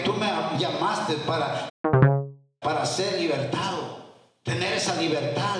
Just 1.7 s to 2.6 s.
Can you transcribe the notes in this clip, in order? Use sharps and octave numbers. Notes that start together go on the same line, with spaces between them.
D#3
C3
C#3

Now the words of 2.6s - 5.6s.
para ser libertado. Tener esa libertad